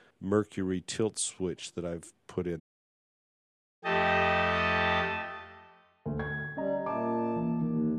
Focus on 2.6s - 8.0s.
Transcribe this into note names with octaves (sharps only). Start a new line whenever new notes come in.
F2 A3 G4 D#5 A5
D2
G#6
G3 C#4 D#5 A#5
A#2 E5 A5 D6
C2 E3 A#3
D#2 D#3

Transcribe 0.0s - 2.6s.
mercury tilt switch that I've put in.